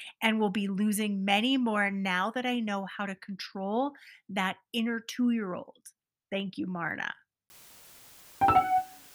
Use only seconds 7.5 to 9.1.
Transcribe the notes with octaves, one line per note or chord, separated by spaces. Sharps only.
G5
E6
F#5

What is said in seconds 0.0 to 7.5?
and will be losing many more now that I know how to control that inner two year old. Thank you, Marna.